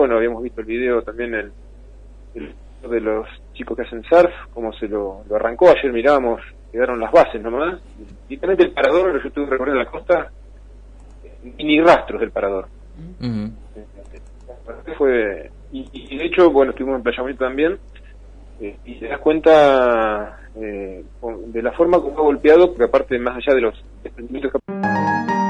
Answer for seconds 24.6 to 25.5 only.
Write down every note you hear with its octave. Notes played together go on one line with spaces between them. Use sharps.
G3
G#2 G#5
D#3 A#5
G#5
A#3
G3 A#5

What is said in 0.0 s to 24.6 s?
Bueno, habíamos visto el video también el, de los chicos que hacen surf, cómo se lo, arrancó. Ayer mirábamos, quedaron las bases nomás. Literalmente el parador, yo estuve recorriendo la costa, ni rastros del parador. Mm. Fue, y, de hecho, bueno, estuvimos en Playa Bonita también eh, y te das cuenta eh, de la forma como ha golpeado, porque aparte, más allá de los desprendimientos que ha